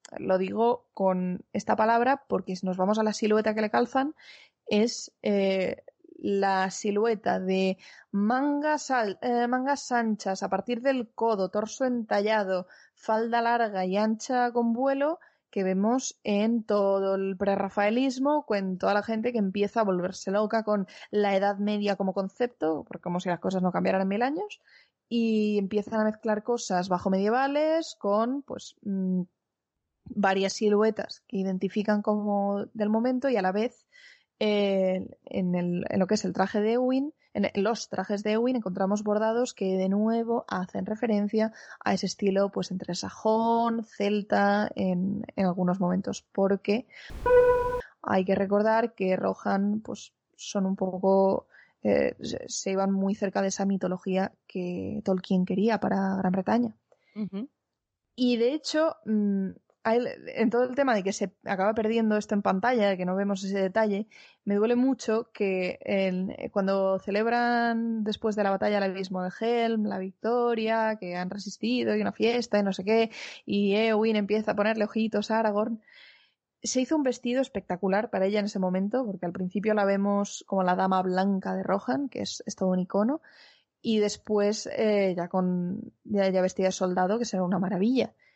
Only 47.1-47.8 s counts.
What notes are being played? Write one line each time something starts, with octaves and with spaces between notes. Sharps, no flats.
B4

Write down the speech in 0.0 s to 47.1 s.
lo digo con esta palabra porque si nos vamos a la silueta que le calzan, es eh, la silueta de mangas, eh, mangas anchas a partir del codo, torso entallado, falda larga y ancha con vuelo que vemos en todo el prerrafaelismo, con toda la gente que empieza a volverse loca con la Edad Media como concepto, porque como si las cosas no cambiaran en mil años, y empiezan a mezclar cosas bajo medievales con, pues, mm, varias siluetas que identifican como del momento y a la vez eh, en, en, lo que es el traje de Ewin, en los trajes de Ewin encontramos bordados que de nuevo hacen referencia a ese estilo pues entre sajón, celta en, en algunos momentos porque